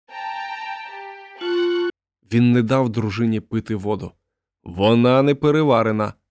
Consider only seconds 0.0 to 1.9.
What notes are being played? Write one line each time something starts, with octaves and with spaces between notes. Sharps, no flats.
G5 A5 A#5
G4
F4 A5 C#6 F#6